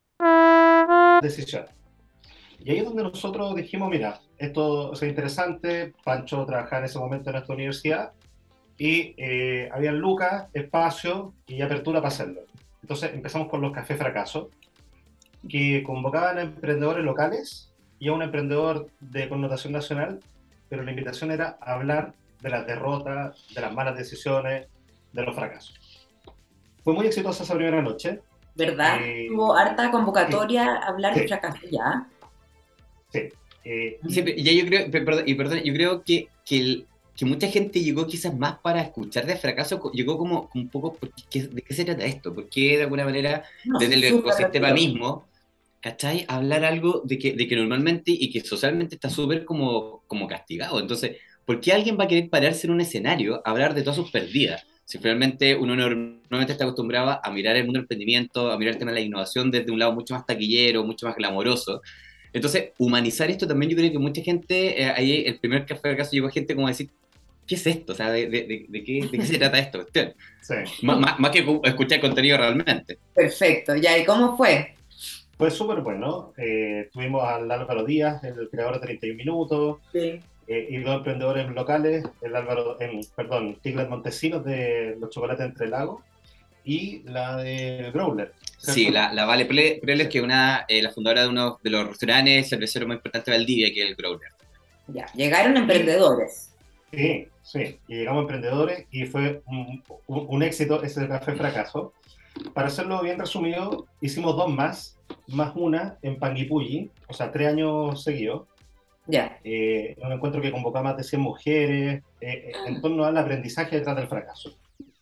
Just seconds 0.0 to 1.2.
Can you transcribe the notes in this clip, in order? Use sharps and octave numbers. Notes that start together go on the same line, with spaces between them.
E4
F4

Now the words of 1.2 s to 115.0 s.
decisiones. Y ahí es donde nosotros dijimos, mira, esto es interesante, Pancho trabajaba en ese momento en nuestra universidad y eh, había lucas, espacio y apertura para hacerlo. Entonces empezamos con los Cafés Fracaso, que convocaban a emprendedores locales y a un emprendedor de connotación nacional, pero la invitación era hablar de las derrotas, de las malas decisiones, de los fracasos. Fue muy exitosa esa primera noche ¿Verdad? Eh, Tuvo harta convocatoria a hablar de fracaso ya. Sí. eh, Sí, pero ya yo creo, perdón, y perdón, yo creo que, que, el- que mucha gente llegó quizás más para escuchar de fracaso, llegó como un poco, ¿por qué- ¿de qué se trata esto? ¿Por qué de alguna manera No, desde el ecosistema retiro. mismo, ¿cachai? Hablar algo de que, de que normalmente y que socialmente está súper como, como castigado. Entonces, ¿por qué alguien va a querer pararse en un escenario a hablar de todas sus perdidas? Si finalmente uno normalmente está acostumbrado a mirar el mundo del emprendimiento, a mirar el tema de la innovación desde un lado mucho más taquillero, mucho más glamoroso. Entonces, humanizar esto también yo creo que mucha gente, eh, ahí el primer café de caso llegó gente como a decir, ¿qué es esto? O sea, ¿de, de, de- de qué, de qué se trata esto? cuestión? sí. Más, que cu- escuchar contenido realmente. Perfecto, ya, ¿y cómo fue? Fue súper bueno. Eh, tuvimos al Álvaro Díaz, el creador de 31 Minutos, Sí. eh, y dos emprendedores locales, el Álvaro, perdón, Tigres Montesinos de los chocolates entre lagos y la de Growler. ¿cierto? Sí, la, la Vale Preles, que es una, eh, la fundadora de uno de los restaurantes cerveceros más importantes de Valdivia, que es el Growler. Ya, llegaron emprendedores. Sí, sí. Y llegamos emprendedores y fue un, un- un éxito ese café fracaso. Para hacerlo bien resumido, hicimos dos más, más una en Panguipulli, o sea, tres años seguidos. Ya, eh, un encuentro que convocaba más de 100 mujeres eh, eh, en torno al aprendizaje detrás del fracaso.